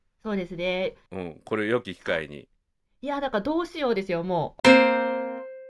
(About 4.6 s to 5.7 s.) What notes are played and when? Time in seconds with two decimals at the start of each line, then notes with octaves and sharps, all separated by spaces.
4.65 A#3 C4 C5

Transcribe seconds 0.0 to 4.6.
そうですね。うん、これ良き機会に。いや、だからどうしようですよ、もう。